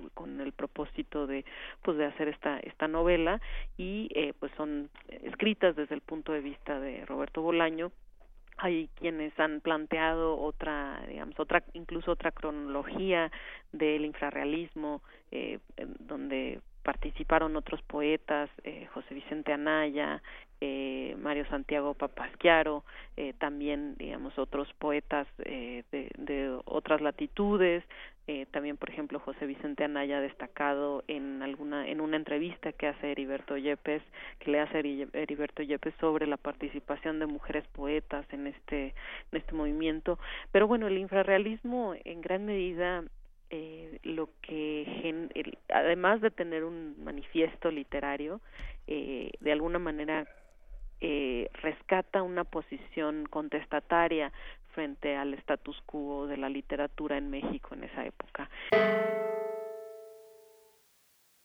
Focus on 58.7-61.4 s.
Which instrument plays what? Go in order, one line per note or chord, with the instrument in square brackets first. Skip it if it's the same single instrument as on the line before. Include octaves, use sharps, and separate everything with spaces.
[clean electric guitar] G#4 A4 E5